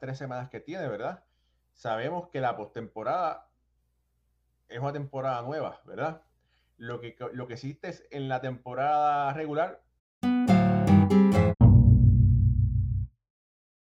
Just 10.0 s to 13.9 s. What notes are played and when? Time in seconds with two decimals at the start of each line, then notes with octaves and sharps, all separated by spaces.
10.23 B3
10.47 D2 A2 D3 F#3 C5 F5
10.87 G2 A#2 D#3 E3 G3
11.10 G3 C4 G#4
11.32 F2 G#2 E3 C5 E5
11.61 F#1 B1 G2 A#2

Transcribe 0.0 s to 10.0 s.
tres semanas que tiene, ¿verdad? Sabemos que la postemporada es una temporada nueva, ¿verdad? Lo que, lo que existe en la temporada regular